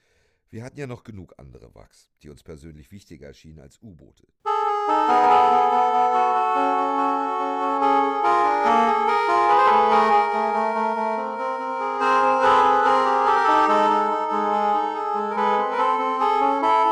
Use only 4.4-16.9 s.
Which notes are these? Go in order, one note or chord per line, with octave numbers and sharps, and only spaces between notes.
G#4 A4
G#4
D#4 A4
B3 G#4 A#4
A#4
G#4 A4
B3
B3
B3
F#4
F#4
C#4
C#4
F#4
F#4
C#4
C#4
G#4 A4
G#4
F4 G#4 A#4
D4
A#3 A4
G#4
G#4 A#4
F4
G#4 B4
C5
A3 A4 B4
G#4 A#4
G#4
A3
A3
A3
A3
C4
C4
C4
G#4
C4 A#4 C5
C4
G#4 A4 B4
C4
C4 G#4 A#4
G4
G4 A4
A#4
D#4 A4
G#3 A4
D#4
D#4
G#3
G#4
D#4
G#4
G#3
A#4
G#3 A4 B4
C4
A#4
C4 A4
C4
G#4 A4
C#4
E4 A4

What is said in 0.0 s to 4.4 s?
Wir hatten ja noch genug andere Wracks, die uns persönlich wichtiger erschienen als U-Boote.